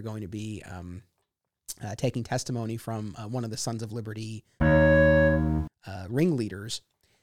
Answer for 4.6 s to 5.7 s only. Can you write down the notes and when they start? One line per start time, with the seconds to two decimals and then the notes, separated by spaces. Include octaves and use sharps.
4.61 D#2 C#5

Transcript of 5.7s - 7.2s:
uh, ringleaders,